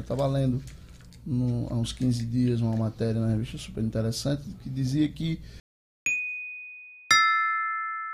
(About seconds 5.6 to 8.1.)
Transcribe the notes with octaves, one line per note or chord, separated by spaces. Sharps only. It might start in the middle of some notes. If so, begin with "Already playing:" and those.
D#7
E6 A6 C7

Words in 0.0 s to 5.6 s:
Estava lendo no, há uns 15 dias uma matéria na revista super interessante que dizia que